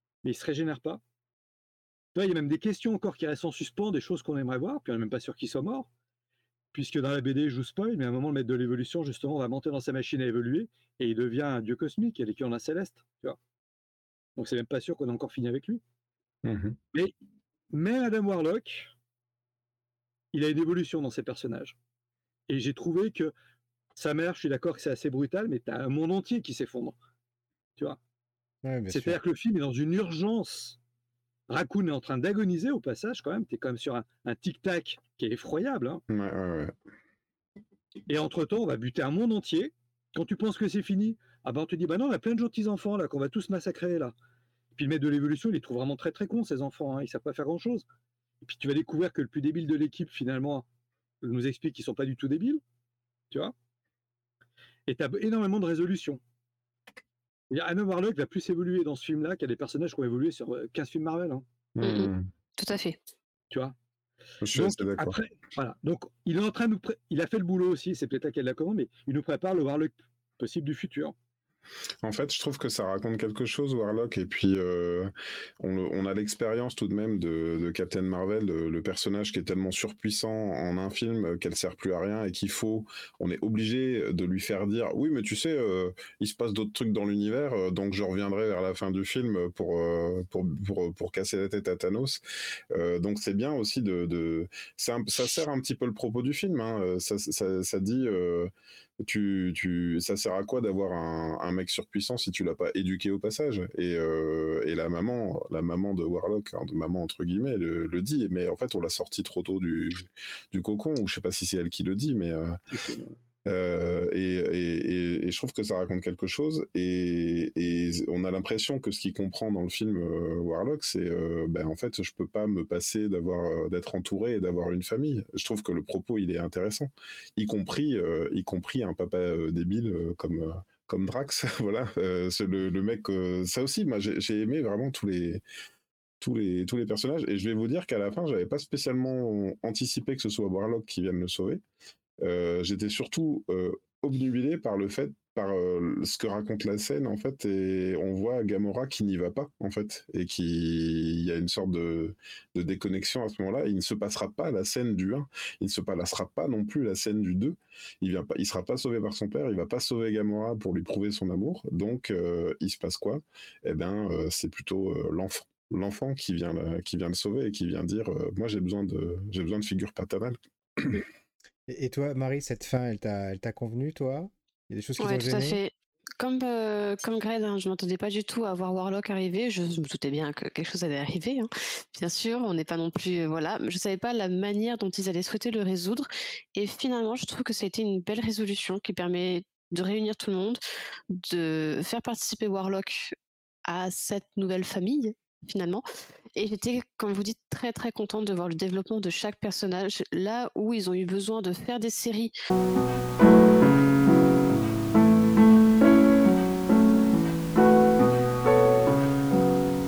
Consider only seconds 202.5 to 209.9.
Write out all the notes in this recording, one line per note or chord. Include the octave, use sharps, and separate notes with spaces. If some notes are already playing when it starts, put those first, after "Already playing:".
Already playing: B2 F#3 B3 F#4
B2
F#3 A3 E4 B4
C#3
F#3 B3 E4
A2
E3 A3 E4 A4
A3
C#4 E4 C#5
F#3
A3 C#4
E3
A3 F#4 B4
B2
B3 A4 C#5
C#3
F#3 B3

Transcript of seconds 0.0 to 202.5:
mais il se régénère pas. Il y a même des questions encore qui restent en suspens, des choses qu'on aimerait voir, puis on n'est même pas sûr qu'il soit mort puisque dans la BD, je vous spoil, mais à un moment, le maître de l'évolution, justement, va monter dans sa machine à évoluer et il devient un dieu cosmique, il est l'équivalent d'un céleste, tu vois. Donc, c'est même pas sûr qu'on a encore fini avec lui. Mhm. Mais Adam Warlock, il a une évolution dans ses personnages. Et j'ai trouvé que sa mère, je suis d'accord que c'est assez brutal, mais tu as un monde entier qui s'effondre. Tu vois Ouais. C'est-à-dire que le film est dans une urgence. Raccoon est en train d'agoniser au passage, quand même. Tu es quand même sur un, un tic-tac qui est effroyable. hein. Ouais, ouais, ouais. Et entre-temps, on va buter un monde entier. Quand tu penses que c'est fini, ah ben on te dit, bah non, on a plein de gentils enfants là, qu'on va tous massacrer là. Et puis le maître de l'évolution, il les trouve vraiment très très cons, ces enfants, hein, ils savent pas faire grand-chose. Et puis tu vas découvrir que le plus débile de l'équipe, finalement, nous explique qu'ils sont pas du tout débiles, tu vois. Et tu as énormément de résolutions. Il y a Anna Warlock va plus évoluer dans ce film-là qu'il y a des personnages qui ont évolué sur euh, 15 films Marvel, hein, Mhm. Tout à fait. tu vois? Je suis Donc, assez d'accord. après, voilà. Donc, il est en train de nous pré- il a fait le boulot aussi, c'est peut-être à quel la commande, mais il nous prépare le Warlock possible du futur. En fait, je trouve que ça raconte quelque chose, Warlock, et puis euh, on, a l'expérience tout de même de, Captain Marvel, le, personnage qui est tellement surpuissant en un film qu'elle sert plus à rien et qu'il faut, on est obligé de lui faire dire, oui, mais tu sais, euh, il se passe d'autres trucs dans l'univers, euh, donc je reviendrai vers la fin du film pour pour, pour, casser la tête à Thanos. donc c'est bien aussi de, ça sert un petit peu le propos du film, hein. ça, dit tu, tu, ça sert à quoi d'avoir un, mec surpuissant si tu l'as pas éduqué au passage? Et, euh, la maman, la maman de Warlock, hein, de maman entre guillemets, le, le, dit, mais en fait on l'a sorti trop tôt du, du cocon, ou je sais pas si c'est elle qui le dit, mais euh, euh, et, je trouve que ça raconte quelque chose. Et, on a l'impression que ce qu'il comprend dans le film euh, Warlock, c'est euh, ben, en fait, je peux pas me passer d'avoir d'être entouré et d'avoir une famille. Je trouve que le propos il est intéressant, y compris y compris un papa débile comme comme Drax. voilà, c'est le, mec. ça aussi, j'ai aimé vraiment tous les tous les, tous les personnages. Et je vais vous dire qu'à la fin, j'avais pas spécialement anticipé que ce soit Warlock qui vienne le sauver. Euh, j'étais surtout euh, obnubilé par le fait, par euh, ce que raconte la scène en fait, et on voit Gamora qui n'y va pas en fait, et qui y a une sorte de, de déconnexion à ce moment-là. Il ne se passera pas la scène du 1, il ne se passera pas non plus la scène du 2. Il vient pas, sera pas sauvé par son père, il va pas sauver Gamora pour lui prouver son amour. Donc il se passe quoi? Eh ben c'est plutôt l'enfant l'enfant qui vient qui vient le sauver et qui vient dire moi j'ai besoin de j'ai besoin de figure paternelle Et, toi, Marie, cette fin, elle t'a convenu, toi? Il y a des choses qui ouais, tout à fait. Comme, euh, comme Greg, hein, je ne m'entendais pas du tout à voir Warlock arriver. Je me doutais bien que quelque chose allait arriver. Hein. Bien sûr, on n'est pas non plus. Euh, voilà. Je ne savais pas la manière dont ils allaient souhaiter le résoudre. Et finalement, je trouve que ça a été une belle résolution qui permet de réunir tout le monde, de faire participer Warlock à cette nouvelle famille finalement. Et j'étais, comme vous dites, très très contente de voir le développement de chaque personnage. Là où ils ont eu besoin de faire des séries